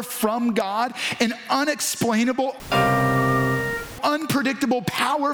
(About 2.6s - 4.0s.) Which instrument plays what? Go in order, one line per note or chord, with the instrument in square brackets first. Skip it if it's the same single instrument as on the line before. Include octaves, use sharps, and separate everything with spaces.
[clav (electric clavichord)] C#2 G3 F5 [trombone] C3 [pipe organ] A#4 [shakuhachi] D6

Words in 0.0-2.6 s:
from God, an unexplainable,